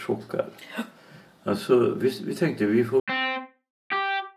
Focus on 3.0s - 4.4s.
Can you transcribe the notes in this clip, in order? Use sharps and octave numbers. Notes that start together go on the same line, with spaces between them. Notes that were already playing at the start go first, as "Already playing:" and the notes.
C4
G4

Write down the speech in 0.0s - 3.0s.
chockad. Alltså, vi, vi tänkte vi får